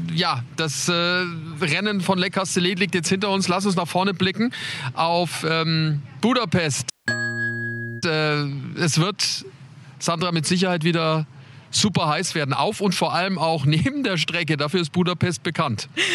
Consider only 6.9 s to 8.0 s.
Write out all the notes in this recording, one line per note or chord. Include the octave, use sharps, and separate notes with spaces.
A#2 D#5 G#6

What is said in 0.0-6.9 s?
ja, das äh, Rennen von Le Castellet liegt jetzt hinter uns. Lass uns nach vorne blicken auf ähm, Budapest.